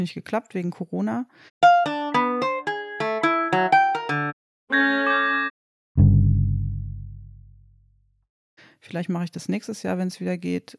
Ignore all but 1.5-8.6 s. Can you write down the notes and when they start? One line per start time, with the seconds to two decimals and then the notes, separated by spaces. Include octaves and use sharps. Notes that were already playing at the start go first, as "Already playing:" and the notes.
1.63 F5
1.86 D4
2.14 B3
2.42 C5
2.67 G#4
3.00 A3
3.23 E4
3.53 F#3
3.72 G5
3.95 A#4
4.09 D3
4.72 A3 C#4 G6 G#6 A#6
5.07 D6 G6
5.97 G1 G2 C#3